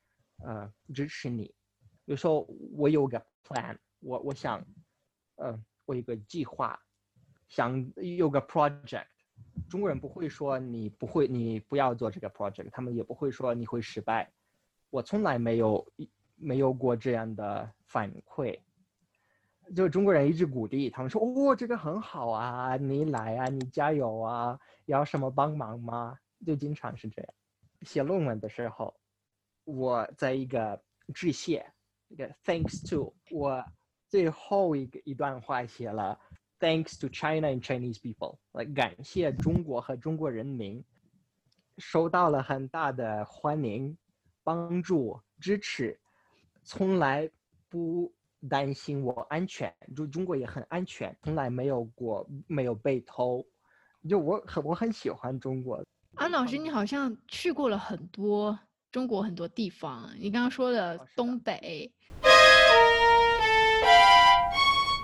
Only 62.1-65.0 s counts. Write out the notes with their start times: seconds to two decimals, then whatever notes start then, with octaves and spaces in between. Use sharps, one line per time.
62.25 C5 D#5 E5 G#6
62.72 A#4
63.41 A4
63.84 F5 G5 B5
64.53 C#6